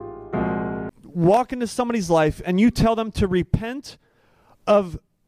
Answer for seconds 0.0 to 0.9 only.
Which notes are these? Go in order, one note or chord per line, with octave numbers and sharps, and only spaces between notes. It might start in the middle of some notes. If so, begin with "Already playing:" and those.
Already playing: A1 G#2 F4 G4 G#4
C2 A#2 F3 G#3 F#4 G#4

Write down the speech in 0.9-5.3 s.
walk into somebody's life and you tell them to repent of